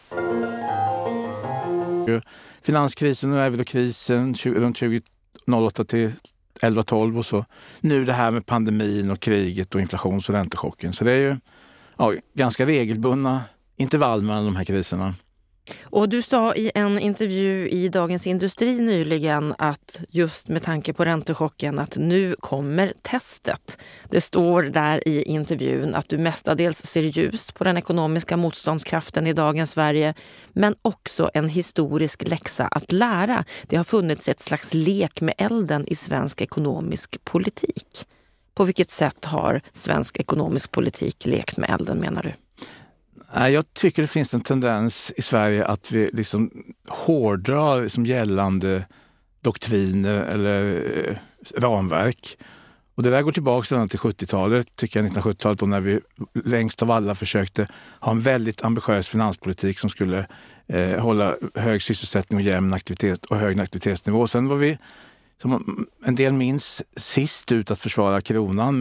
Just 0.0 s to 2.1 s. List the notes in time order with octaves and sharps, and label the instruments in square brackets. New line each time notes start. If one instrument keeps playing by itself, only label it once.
[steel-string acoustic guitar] F2
F5
A#3
F5
A#3
G#5
G#2 G5
F3
A#3
G#2
C3 G#5
F3
F3